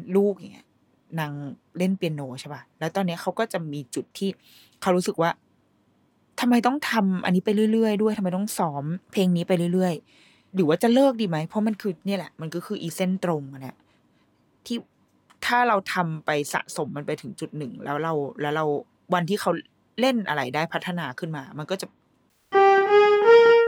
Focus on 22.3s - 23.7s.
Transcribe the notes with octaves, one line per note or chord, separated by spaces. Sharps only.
G4
G#4
A#4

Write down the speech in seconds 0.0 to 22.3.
ลูกอย่างเงี้ยนางเล่นเปียโนใช่ป่ะแล้วตอนเนี้ยเขาก็จะมีจุดที่เขารู้สึกว่าทำไมต้องทำอันนี้ไปเรื่อยๆ ด้วยทำไมต้องซ้อม เพลงนี้ไปเรื่อยๆ หรือว่าจะเลิกดีไหม เพราะมันคือเนี่ยแหละ มันก็คืออีเส้นตรงอะเนี่ยที่ถ้าเราทำไปสะสมมันไปถึงจุดหนึ่ง แล้วเราแล้วเราวันที่เขาเล่นอะไรได้พัฒนาขึ้นมา มันก็จะ